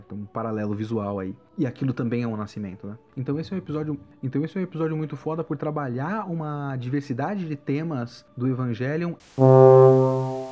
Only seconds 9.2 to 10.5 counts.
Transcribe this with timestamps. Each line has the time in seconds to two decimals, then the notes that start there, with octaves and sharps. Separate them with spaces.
9.39 C3